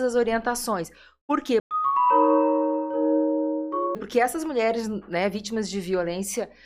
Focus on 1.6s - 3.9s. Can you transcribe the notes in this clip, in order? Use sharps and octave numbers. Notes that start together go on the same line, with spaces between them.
D#6
C#6
B5
D#4 A#4 C#5 A#5
D#4 A#4 C#5
F4 G#4 C#5 C#6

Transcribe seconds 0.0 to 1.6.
as orientações. Por quê?